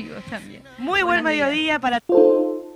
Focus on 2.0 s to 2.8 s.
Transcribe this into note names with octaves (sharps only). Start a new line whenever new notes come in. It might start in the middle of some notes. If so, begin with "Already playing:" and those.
D#4 F4 A4 C5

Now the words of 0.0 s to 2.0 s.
vivos también. Muy buen mediodía para